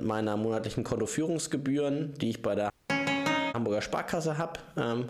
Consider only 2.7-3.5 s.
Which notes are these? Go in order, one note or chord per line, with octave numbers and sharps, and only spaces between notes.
C#4
C#4
D#4